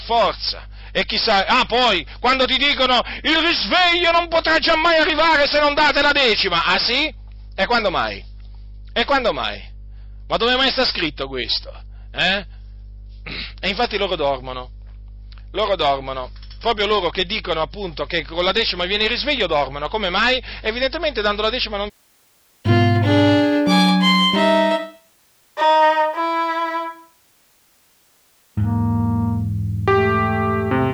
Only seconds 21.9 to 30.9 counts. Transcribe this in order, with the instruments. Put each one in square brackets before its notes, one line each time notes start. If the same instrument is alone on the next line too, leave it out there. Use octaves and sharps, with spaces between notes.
[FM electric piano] G#2 B2 [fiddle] F4
[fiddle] D4 G#4
[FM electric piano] F#3 [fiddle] G#5 D6
[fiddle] C6
[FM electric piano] G3 [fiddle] D#4 E5
[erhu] D#4
E4
[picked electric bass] E1 G#2 [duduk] A#3
[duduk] A3 [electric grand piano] G4
[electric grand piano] C3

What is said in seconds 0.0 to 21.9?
forza. E chissà, ah poi, quando ti dicono il risveglio non potrà mai arrivare se non date la decima, ah sì? E quando mai? E quando mai? Ma dove mai sta scritto questo? Eh? E infatti loro dormono, loro dormono, proprio loro che dicono appunto che con la decima viene il risveglio dormono, come mai? Evidentemente dando la decima non